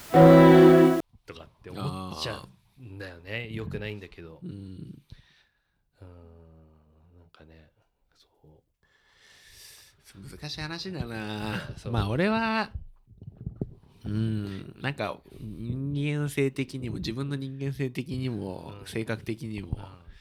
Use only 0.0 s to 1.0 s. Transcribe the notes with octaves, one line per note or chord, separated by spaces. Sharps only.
E3 C4 E4 F#4 B4 C#5 F#5